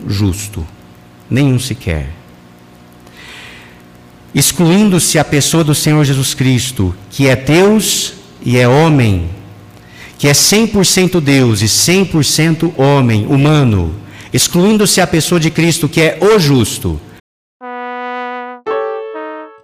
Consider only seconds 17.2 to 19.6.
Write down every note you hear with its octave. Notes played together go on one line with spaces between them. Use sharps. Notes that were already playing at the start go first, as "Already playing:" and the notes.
B3
G4 A4 C#5
D#4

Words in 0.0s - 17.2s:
justo, nenhum sequer excluindo-se a pessoa do Senhor Jesus Cristo, que é Deus e é homem, que é 100% Deus e 100% homem, humano, excluindo-se a pessoa de Cristo, que é o justo,